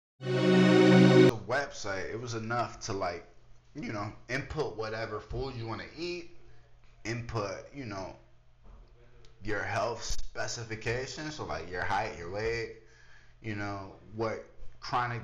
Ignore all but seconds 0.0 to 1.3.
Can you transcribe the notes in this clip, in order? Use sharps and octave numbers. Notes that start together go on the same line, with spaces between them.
C3 F#3 C4 D#4 F#4 F#5